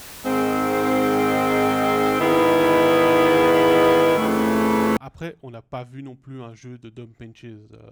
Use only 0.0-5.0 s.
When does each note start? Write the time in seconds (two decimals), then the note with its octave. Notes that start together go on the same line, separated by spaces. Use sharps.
0.23 G#2 D#3 G#3 C4
2.20 G#2 D#3 G#3 B3 E4
4.17 F2 C#3 E3 A3